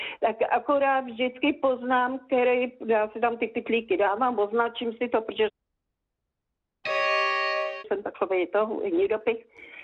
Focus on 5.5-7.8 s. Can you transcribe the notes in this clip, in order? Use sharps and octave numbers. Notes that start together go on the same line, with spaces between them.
G4 C#5 D#5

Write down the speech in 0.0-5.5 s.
tak akorát vždycky poznám, který, já si tam ty pytlíky dávám, označím si to, protože